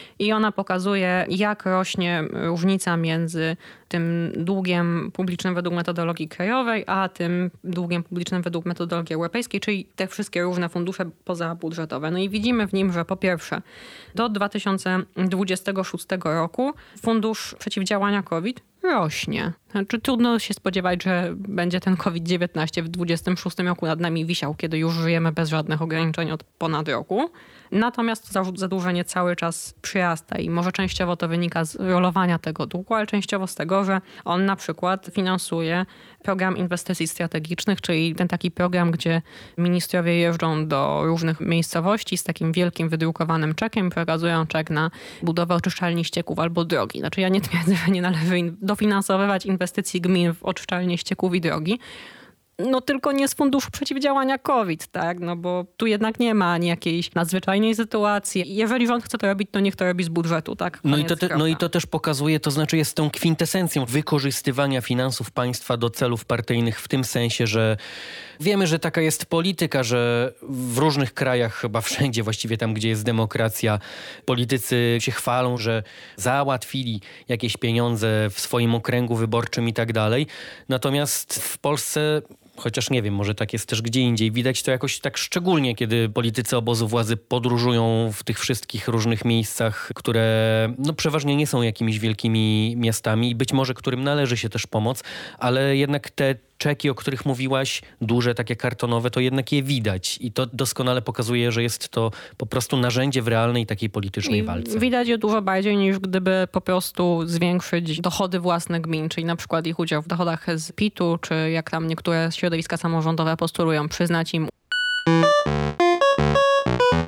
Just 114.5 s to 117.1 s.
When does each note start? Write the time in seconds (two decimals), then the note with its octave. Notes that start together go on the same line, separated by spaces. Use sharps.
114.72 F#6
115.07 E3
115.23 D5
115.46 D2
115.80 F4
116.01 C#5
116.18 D2
116.35 C#5
116.66 B1
116.80 B4
116.92 E2